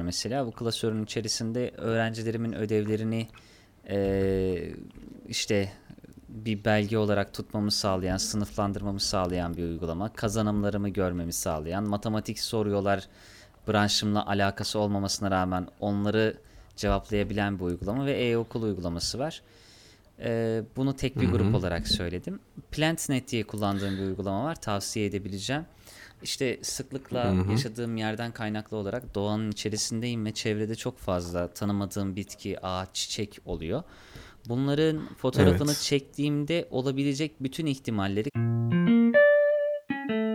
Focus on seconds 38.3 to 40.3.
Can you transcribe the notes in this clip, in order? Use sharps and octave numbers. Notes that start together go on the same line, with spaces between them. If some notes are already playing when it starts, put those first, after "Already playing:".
A#2
F3
A#3
D5
C#4
A3